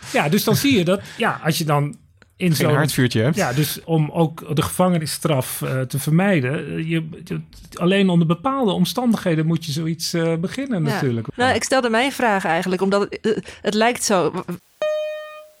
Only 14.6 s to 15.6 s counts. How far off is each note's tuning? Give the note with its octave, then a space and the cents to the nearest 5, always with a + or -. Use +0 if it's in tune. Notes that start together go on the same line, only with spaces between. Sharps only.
D#5 -30